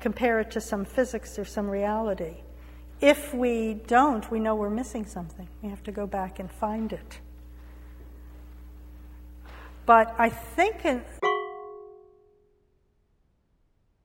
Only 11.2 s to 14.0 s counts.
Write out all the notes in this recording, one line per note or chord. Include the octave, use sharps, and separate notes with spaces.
F#4 G#4 F5 F#5 C6 C#6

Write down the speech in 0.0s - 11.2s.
Compare it to some physics or some reality. If we don't, we know we're missing something. We have to go back and find it. But I think in,